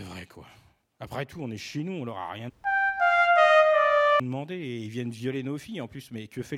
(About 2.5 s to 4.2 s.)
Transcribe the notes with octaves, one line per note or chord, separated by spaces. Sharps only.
G5
F5
D#5
D5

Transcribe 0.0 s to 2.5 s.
vrai, quoi. Après tout, on est chez nous, on leur a rien